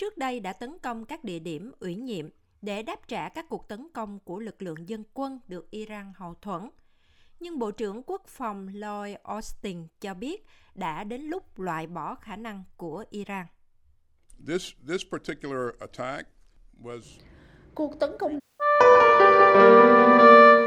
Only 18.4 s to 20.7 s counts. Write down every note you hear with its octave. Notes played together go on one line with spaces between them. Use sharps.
D5
B4
B4
A#4
G4
G4
G3
A#3
B3
B3
A#3 D5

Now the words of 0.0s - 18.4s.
trước đây đã tấn công các địa điểm ủy nhiệm để đáp trả các cuộc tấn công của lực lượng dân quân được Iran hậu thuẫn. Nhưng Bộ trưởng Quốc phòng Lloyd Austin cho biết đã đến lúc loại bỏ khả năng của Iran. This, this particular attack was Cuộc tấn công